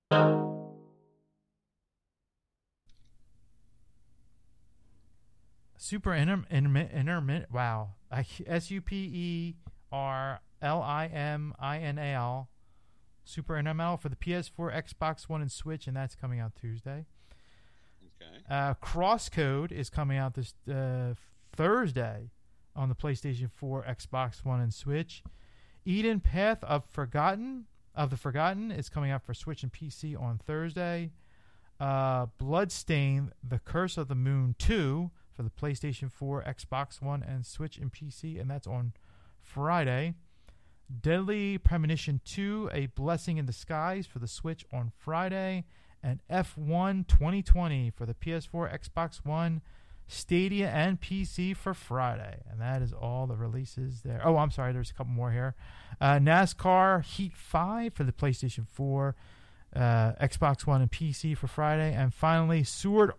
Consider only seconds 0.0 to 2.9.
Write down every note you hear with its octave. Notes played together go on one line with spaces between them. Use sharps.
D#3 G#3 C4 D#4 F#4 A#4